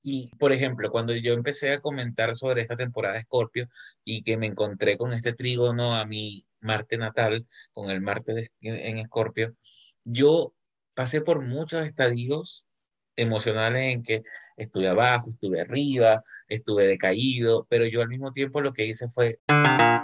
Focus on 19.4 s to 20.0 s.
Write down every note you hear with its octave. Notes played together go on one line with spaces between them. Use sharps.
D3
C3
A#2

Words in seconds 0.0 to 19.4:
Y, por ejemplo, cuando yo empecé a comentar sobre esta temporada de Escorpio y que me encontré con este trígono a mi Marte natal, con el Marte en Escorpio, yo pasé por muchos estadios emocionales en que estuve abajo, estuve arriba, estuve decaído, pero yo al mismo tiempo lo que hice fue,